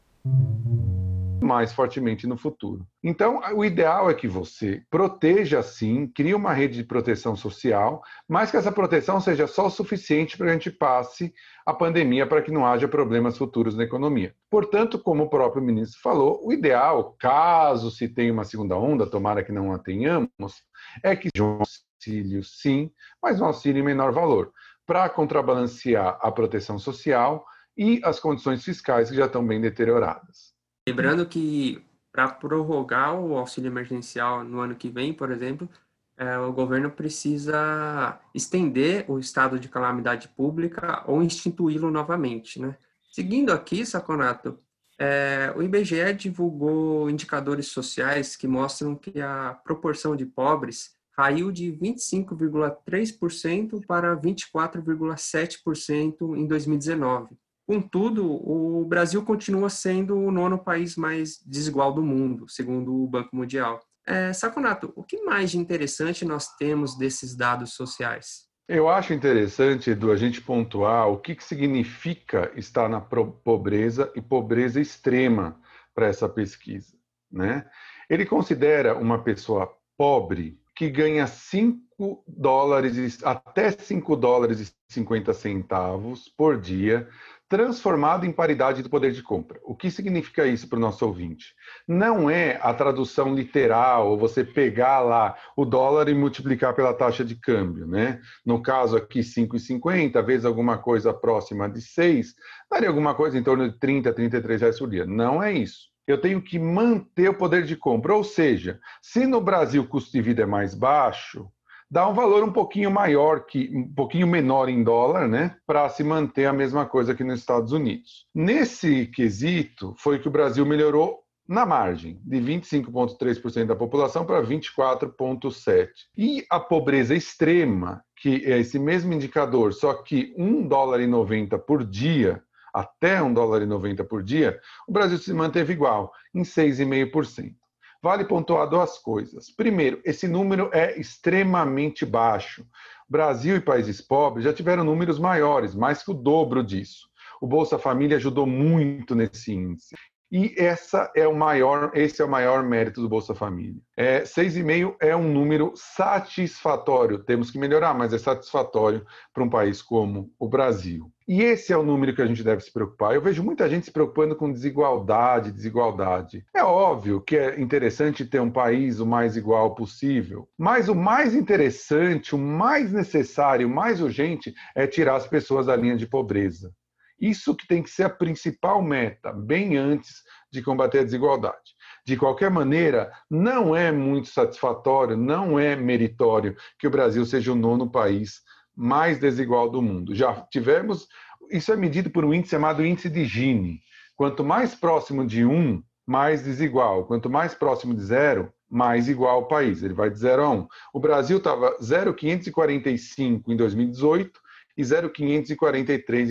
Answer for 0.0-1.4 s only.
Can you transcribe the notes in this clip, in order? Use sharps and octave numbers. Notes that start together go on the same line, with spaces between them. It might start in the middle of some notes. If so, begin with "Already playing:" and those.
C3
A2
A#2
F#2